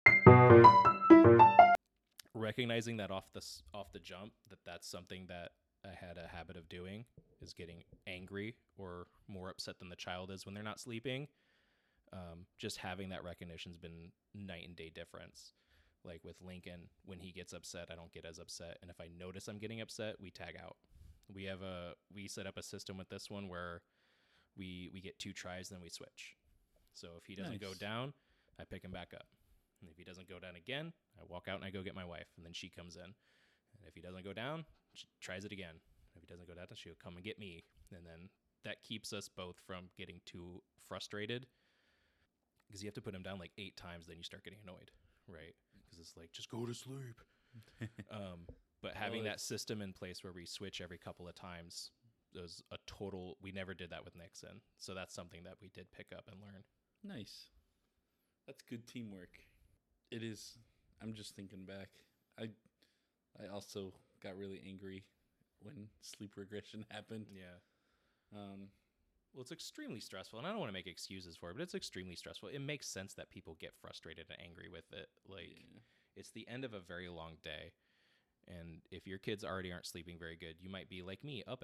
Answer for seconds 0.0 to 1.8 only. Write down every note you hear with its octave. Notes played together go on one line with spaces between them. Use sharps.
C7
B2
A#2
B5
E6
E4
A#2
A5
F5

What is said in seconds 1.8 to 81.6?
recognizing that off the off the jump that that's something that I had a habit of doing is getting angry or more upset than the child is when they're not sleeping. Um, just having that recognition's been night and day difference. Like with Lincoln, when he gets upset, I don't get as upset, and if I notice I'm getting upset, we tag out. We have a we set up a system with this one where we we get two tries, then we switch. So if he doesn't go down, I pick him back up. And if he doesn't go down again, I walk out and I go get my wife, and then she comes in. And if he doesn't go down, she tries it again. If he doesn't go down, she'll come and get me. And then that keeps us both from getting too frustrated because you have to put him down like eight times, then you start getting annoyed, right? Because it's like, just go to sleep. um, but having that system in place where we switch every couple of times was a total, we never did that with Nixon. So that's something that we did pick up and learn. Nice. That's good teamwork. It is. I'm just thinking back. I I also got really angry when sleep regression happened. Yeah. Um, Well, it's extremely stressful, and I don't want to make excuses for it, but it's extremely stressful. It makes sense that people get frustrated and angry with it. Like, Yeah. it's the end of a very long day, and if your kids already aren't sleeping very good, you might be like me, up